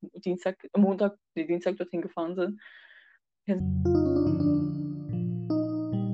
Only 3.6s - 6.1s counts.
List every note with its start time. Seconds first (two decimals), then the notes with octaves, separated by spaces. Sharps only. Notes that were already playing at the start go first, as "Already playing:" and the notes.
Already playing: F2 C#3 F#3
3.85 F4
3.95 D#4
4.05 C#4
4.16 D4
4.26 G2 D3 F3 D#4
4.40 D4
4.54 D4
5.09 A#2 F3
5.50 D#4
5.92 A#2 G3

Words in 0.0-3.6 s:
Dienstag, Montag, nee, Dienstag dorthin gefahren sind. Dann